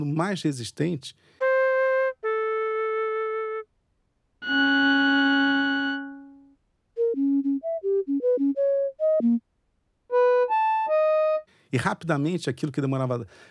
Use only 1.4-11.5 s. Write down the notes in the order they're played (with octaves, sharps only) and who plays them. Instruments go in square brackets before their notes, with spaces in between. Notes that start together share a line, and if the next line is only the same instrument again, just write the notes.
[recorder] C5
A4
[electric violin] C#4 F#6
[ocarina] A#4
C#4
C#4
E5
G4
C#4
B4
C#4
C#5
D#5
A#3
[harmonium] B4
A5
D#5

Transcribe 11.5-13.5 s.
e rapidamente aquilo que demorava